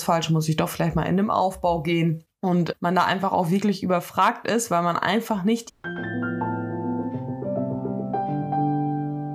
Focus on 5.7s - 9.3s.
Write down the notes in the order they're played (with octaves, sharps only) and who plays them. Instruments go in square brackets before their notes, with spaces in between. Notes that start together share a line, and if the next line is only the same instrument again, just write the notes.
[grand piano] F3 G6
A2 G6
A6
B3
F6
F3
A2 A5
B3
F3
B3
C4
C3
C3
G3 D5
C3 E5
C3
G3
G3
G3 G5
D3
D3
D3 G5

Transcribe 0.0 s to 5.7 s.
falsch, muss ich doch vielleicht mal in den Aufbau gehen und man da einfach auch wirklich überfragt ist, weil man einfach nicht